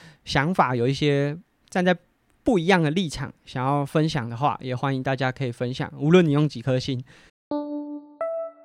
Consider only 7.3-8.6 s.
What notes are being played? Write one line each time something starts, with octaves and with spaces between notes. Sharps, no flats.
D4
E5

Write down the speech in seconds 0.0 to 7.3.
想法有一些站在不一样的立场想要分享的话，也欢迎大家可以分享，无论你用几颗星，